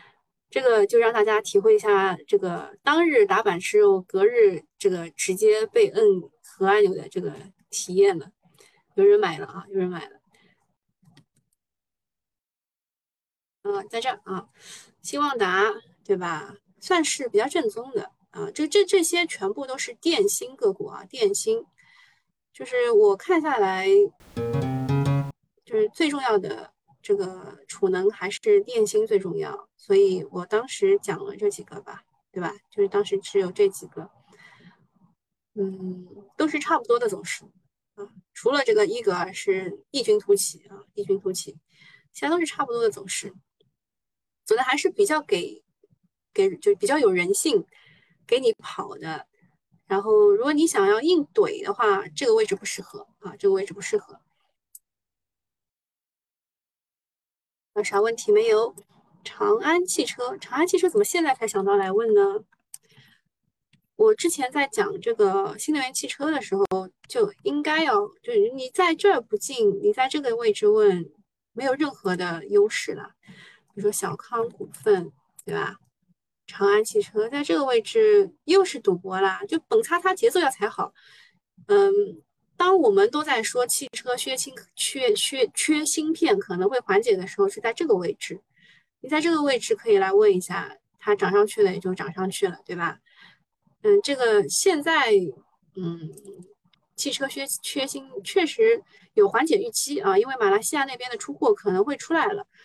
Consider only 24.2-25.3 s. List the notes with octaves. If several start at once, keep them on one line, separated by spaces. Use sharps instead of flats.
A#2
C#3
C3
C#3
C#3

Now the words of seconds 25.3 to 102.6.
就是最重要的这个储能还是电芯最重要，所以我当时讲了这几个吧，对吧？就是当时只有这几个，嗯，都是差不多的走势。啊，除了这个伊格是异军突起啊，异军突起，其他都是差不多的走势，走的还是比较给给就比较有人性，给你跑的。然后如果你想要硬怼的话，这个位置不适合啊，这个位置不适合。有啥问题没有？长安汽车，长安汽车怎么现在才想到来问呢？我之前在讲这个新能源汽车的时候，就应该要，就是你在这儿不进，你在这个位置问，没有任何的优势了。比如说小康股份，对吧？长安汽车在这个位置又是赌博啦，就蹦擦擦节奏要踩好。嗯，当我们都在说汽车缺芯、缺缺缺芯片可能会缓解的时候，是在这个位置。你在这个位置可以来问一下，它涨上去了也就涨上去了，对吧？嗯，这个现在，嗯，汽车缺缺芯确实有缓解预期啊，因为马来西亚那边的出货可能会出来了。